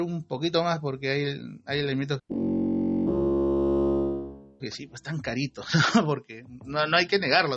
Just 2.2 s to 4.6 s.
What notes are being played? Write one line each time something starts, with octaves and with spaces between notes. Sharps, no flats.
F#1
C#2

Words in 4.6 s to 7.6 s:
que sí, pues están caritos, porque no, no hay que negarlo